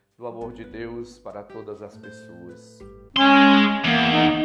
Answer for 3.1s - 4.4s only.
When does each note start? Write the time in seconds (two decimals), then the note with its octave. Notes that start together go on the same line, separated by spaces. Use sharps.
3.17 G#3 C#4 C6
3.85 E2 A#3
4.12 D#4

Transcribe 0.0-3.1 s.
do amor de Deus para todas as pessoas